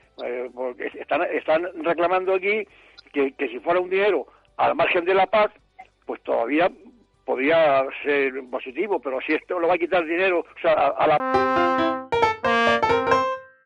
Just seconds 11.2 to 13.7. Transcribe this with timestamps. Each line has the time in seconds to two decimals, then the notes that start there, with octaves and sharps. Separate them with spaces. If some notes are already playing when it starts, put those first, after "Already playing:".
Already playing: C4
11.34 G4
11.56 F4
11.78 E4
12.12 A#4
12.22 A4
12.44 A#3 C5
12.67 D5
12.83 A4
12.89 C4 A#4
13.07 A#4
13.11 C5